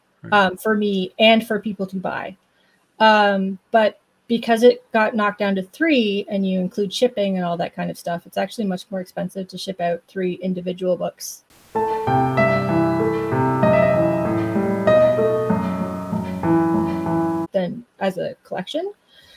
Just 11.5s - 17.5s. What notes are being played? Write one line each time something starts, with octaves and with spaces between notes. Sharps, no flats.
A3 A5
C3 G5
G2 E5
E3
A3
C3
F#2 D#5
E5
D#5
E3
A2
G3
B2 D#5
A3
F#2
F#3
F#2
E3
F#2
E3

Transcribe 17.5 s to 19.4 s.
than as a collection.